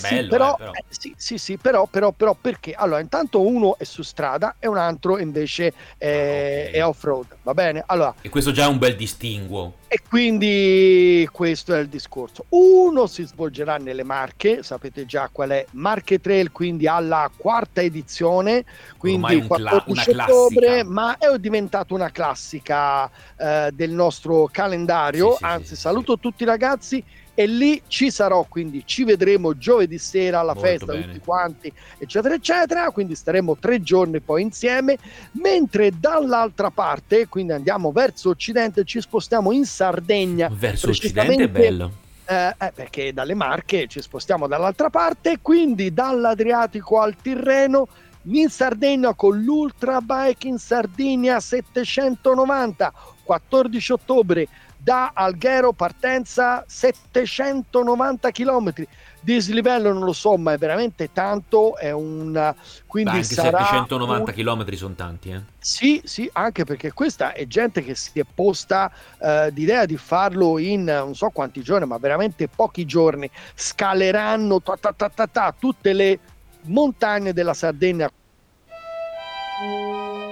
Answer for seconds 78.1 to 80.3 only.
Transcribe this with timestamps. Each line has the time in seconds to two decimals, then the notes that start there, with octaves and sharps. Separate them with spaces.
78.70 E5
79.16 G5 B5
79.60 G#3
79.91 D#5